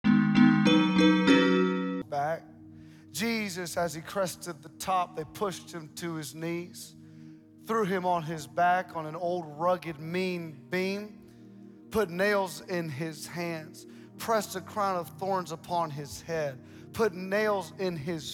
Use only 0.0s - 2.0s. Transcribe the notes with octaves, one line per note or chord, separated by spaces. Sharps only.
D#3 G#3 B3 D#4
D#3 G#3 B3 D#4
F#3 D#4 B4
F#3 D#4 B4
F#3 C#4 F#4 B4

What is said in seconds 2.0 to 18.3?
back. Jesus, as he crested the top, they pushed him to his knees threw him on his back on an old, rugged, mean beam, put nails in his hands, pressed a crown of thorns upon his head, put nails in his